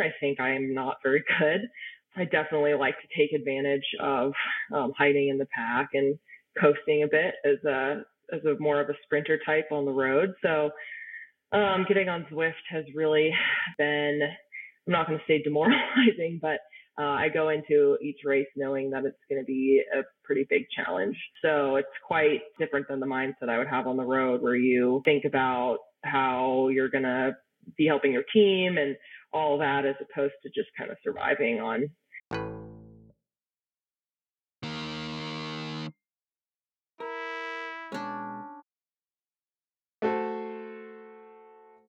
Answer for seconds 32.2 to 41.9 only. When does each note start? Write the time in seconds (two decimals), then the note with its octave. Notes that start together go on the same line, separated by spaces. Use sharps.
32.31 A1 A2 B4
34.63 D#3 A#3
37.00 E4 A#4
37.92 B2 G#3 C#4 D4
40.02 A3 F#4 A4 C5